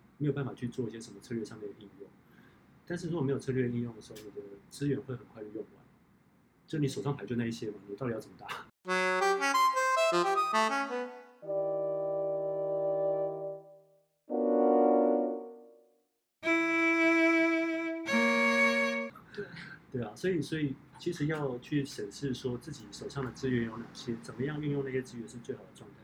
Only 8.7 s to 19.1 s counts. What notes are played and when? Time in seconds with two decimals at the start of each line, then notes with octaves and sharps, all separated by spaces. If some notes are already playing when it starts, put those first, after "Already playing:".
8.87 F#3
9.21 G4
9.40 C#4
9.54 C6
9.76 C5
9.96 E5
10.12 F3
10.24 G4
10.36 D#6
10.53 A3
10.70 C#4
10.89 B3
11.43 D#3 E4 G4 D5
14.31 B3 C#4 D4 F4 F#4 A#4
16.44 E4
18.07 A#3 C#5